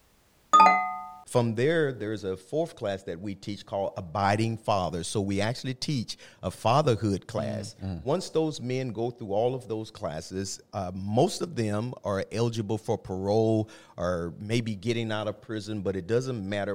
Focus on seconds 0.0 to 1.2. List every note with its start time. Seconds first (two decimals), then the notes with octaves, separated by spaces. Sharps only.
0.53 D#6
0.60 A5
0.66 F#5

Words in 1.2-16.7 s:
From there, there's a fourth class that we teach called Abiding Fathers. So we actually teach a fatherhood class. Mm, mm. Once those men go through all of those classes, uh, most of them are eligible for parole or maybe getting out of prison, but it doesn't matter.